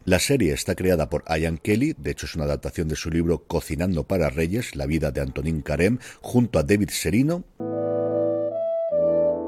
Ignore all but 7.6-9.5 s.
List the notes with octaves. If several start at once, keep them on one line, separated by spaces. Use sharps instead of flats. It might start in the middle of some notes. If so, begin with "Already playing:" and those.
Already playing: A2 E3 B3 E4
D5
D5
E5
E2 E3 A3 D4 D5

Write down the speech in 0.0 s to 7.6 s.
La serie está creada por Ian Kelly, de hecho es una adaptación de su libro Cocinando para Reyes, la vida de Antonin Carême, junto a David Serino,